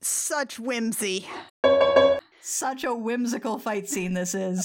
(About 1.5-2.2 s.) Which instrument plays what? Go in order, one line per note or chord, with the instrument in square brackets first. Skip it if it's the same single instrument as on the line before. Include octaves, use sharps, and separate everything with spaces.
[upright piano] C#5
C#5
C#5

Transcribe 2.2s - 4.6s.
Such a whimsical fight scene this is.